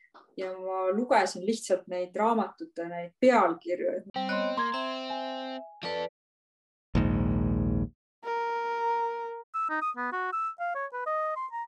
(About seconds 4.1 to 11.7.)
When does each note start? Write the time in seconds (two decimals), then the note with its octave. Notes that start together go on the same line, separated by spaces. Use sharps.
4.16 G3 C4 G5
4.29 B3 C#5 D#5 C6 F#6
4.57 A#3 A#5 C6 G#6
4.74 C4 E5
5.10 G#5
5.83 F3 A4 B4 D5
6.95 A#1 D#2 G#2
8.24 A#4
9.54 E6
9.69 D#4
9.82 D#6
9.97 B3
10.12 F#4
10.33 E6
10.60 F5
10.75 C#5
10.93 B4
11.06 D#5
11.36 C6
11.52 A#5